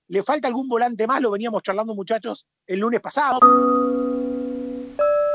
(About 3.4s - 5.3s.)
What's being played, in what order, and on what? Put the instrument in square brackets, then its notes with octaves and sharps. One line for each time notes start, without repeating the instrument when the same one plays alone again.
[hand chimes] B3 C#4 B4 [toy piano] D#6
[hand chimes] D5 E6